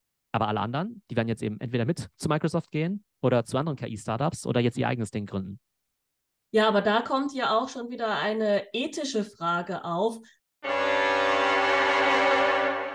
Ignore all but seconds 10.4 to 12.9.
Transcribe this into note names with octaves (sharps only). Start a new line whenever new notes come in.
G2 C#4 D4